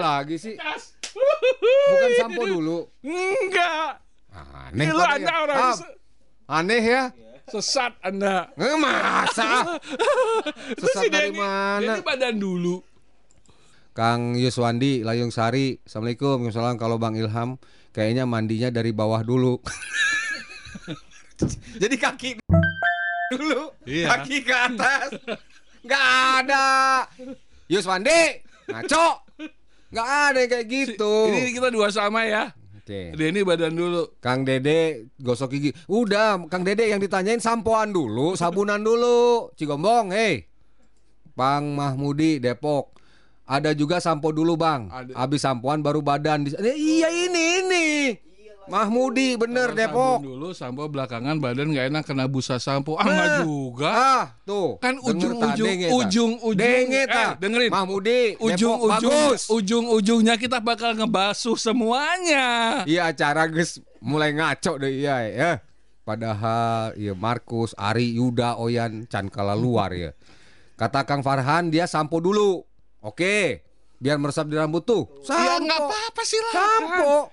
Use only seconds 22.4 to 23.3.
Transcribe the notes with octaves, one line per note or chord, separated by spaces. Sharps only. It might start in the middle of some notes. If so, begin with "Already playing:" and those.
F#2 E3 E5
G6
F5 G6 A6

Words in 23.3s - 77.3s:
dulu Iya. Kaki ke atas. Gak ada. Yuswandi Ngaco. Gak ada yang kayak gitu. Ini kita dua sama ya. Oke. Denny badan dulu. Kang Dede gosok gigi. Udah Kang Dede yang ditanyain sampoan dulu Sabunan dulu. Cigombong Hei. Bang Mahmudi Depok ada juga sampo dulu bang Ada. Habis sampoan baru badan. Eh, Iya ini ini Mahmudi bener Kalau Depok dulu, sampo belakangan badan nggak enak kena busa sampo. Ah, nggak Ah. juga. Ah tuh Kan ujung-ujung- denge ujung-ujung- eh, dengerin. Mahmudi Depok Ujung-ujung bagus ujung-ujungnya kita bakal ngebasuh semuanya. Iya acara guys mulai ngaco deh iya ya. Padahal iya Markus, Ari, Yuda, Oyan, Chan kala luar ya. Kata Kang Farhan dia sampo dulu. Oke. Biar meresap di rambut tuh. Sampo. Ya nggak apa-apa silakan. Sampo.